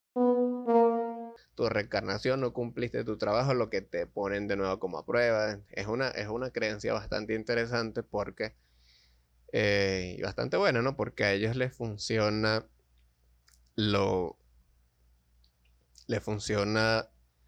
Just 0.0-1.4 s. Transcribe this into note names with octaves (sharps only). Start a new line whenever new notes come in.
B3
A#3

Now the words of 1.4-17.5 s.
tu reencarnación, no cumpliste tu trabajo, lo que te ponen de nuevo como a prueba. Es una, es una creencia bastante interesante porque, eh, y bastante buena, ¿no? Porque a ellos les funciona lo, le funciona